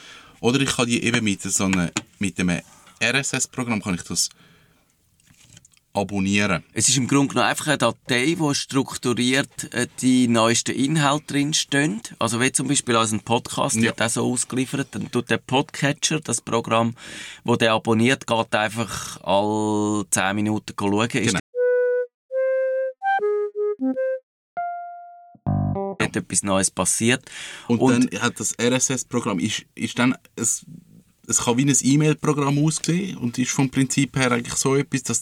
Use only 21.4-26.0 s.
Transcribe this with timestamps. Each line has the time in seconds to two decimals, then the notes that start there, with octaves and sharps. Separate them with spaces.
21.55 B4
22.32 C5
23.03 G5
23.21 G#4
23.56 G#4
23.80 C4
23.95 C5
24.57 F5
25.47 G1
25.75 G3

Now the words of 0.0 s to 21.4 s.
Oder ich kann die eben mit so einem, mit einem RSS-Programm kann ich das abonnieren. Es ist im Grunde genommen einfach eine Datei, wo strukturiert äh, die neuesten Inhalte drinstehen. Also wie zum Beispiel als ein Podcast Ja. wird auch so ausgeliefert, dann tut der Podcatcher, das Programm, wo der abonniert, geht einfach alle 10 Minuten schauen, ist Genau.